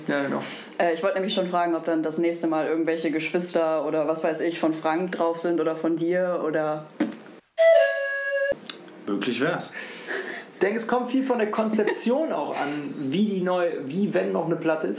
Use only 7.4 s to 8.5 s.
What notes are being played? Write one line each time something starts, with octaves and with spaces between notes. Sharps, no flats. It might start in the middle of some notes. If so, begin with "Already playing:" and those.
E5
D5
C#5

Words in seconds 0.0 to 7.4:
Ja, genau. Äh, ich wollte nämlich schon fragen, ob dann das nächste Mal irgendwelche Geschwister oder was weiß ich von Frank drauf sind oder von dir oder.